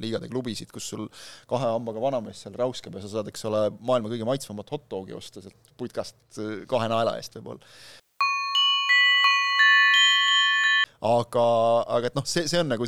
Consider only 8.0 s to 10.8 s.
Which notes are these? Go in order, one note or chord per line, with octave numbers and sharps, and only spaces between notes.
C#6
F#7
B6
C#6
A6
G7
G7
A6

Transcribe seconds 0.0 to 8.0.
liigade klubisid, kus sul kahe hambaga vanamees seal räuskab ja sa saad, eks ole, maailma kõige maitsvamat hot dogi osta sealt putkast kahe naela eest võib-olla.